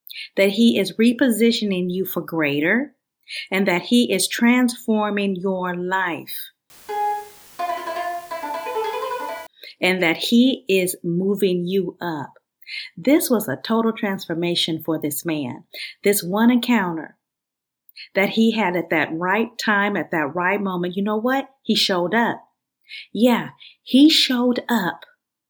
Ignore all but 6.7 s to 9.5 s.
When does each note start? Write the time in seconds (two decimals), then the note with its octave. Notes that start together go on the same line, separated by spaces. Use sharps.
6.89 G#4
7.59 F4
7.69 E4
7.77 F4
7.87 E4
7.96 F4
8.31 E4
8.43 D4
8.54 E4
8.66 B4
8.75 A4
8.84 G#4
8.93 B4
9.02 C5
9.11 B4
9.20 D4
9.28 E4